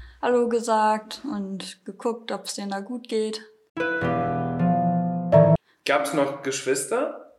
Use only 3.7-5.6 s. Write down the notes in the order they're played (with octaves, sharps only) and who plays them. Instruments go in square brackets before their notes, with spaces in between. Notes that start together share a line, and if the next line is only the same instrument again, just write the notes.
[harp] E4 B4
E1 B3 G4
F3
[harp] A2 D#3 E3 [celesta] D5 E5 A#5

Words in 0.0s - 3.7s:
Hallo gesagt und geguckt, ob es denen da gut geht.